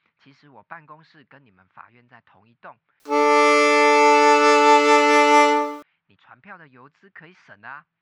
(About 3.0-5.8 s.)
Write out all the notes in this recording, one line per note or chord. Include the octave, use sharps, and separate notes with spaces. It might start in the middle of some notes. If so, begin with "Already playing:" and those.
D4 A4